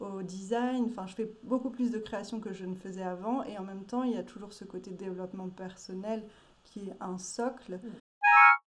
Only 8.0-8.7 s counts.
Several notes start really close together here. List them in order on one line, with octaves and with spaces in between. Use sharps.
G#5 A#5 E6 C#6 F6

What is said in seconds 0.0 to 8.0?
au, design, enfin, je fais beaucoup plus de création que je ne faisais avant. Et en même temps, il y a toujours ce côté développement personnel qui est un socle